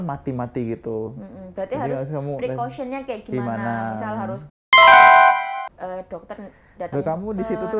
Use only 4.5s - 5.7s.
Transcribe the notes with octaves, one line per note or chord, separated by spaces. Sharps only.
E5 F#5 G5 B5 C6